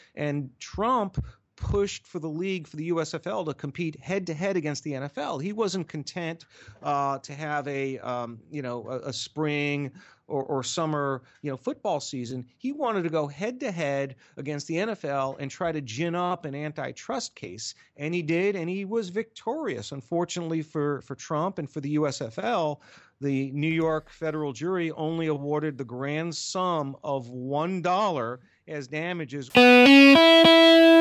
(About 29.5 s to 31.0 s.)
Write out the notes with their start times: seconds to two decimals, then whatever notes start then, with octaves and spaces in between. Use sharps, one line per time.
29.57 B3
29.86 C#4
30.15 E4
30.45 E4